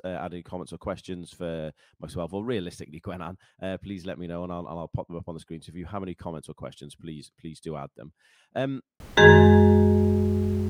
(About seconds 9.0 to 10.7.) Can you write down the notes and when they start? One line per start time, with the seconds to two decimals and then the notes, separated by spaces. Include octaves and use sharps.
9.17 F#2 D#3 G#3 G#4